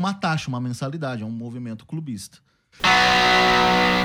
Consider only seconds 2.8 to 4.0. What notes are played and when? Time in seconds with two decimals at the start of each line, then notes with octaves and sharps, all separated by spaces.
2.85 F#3 B3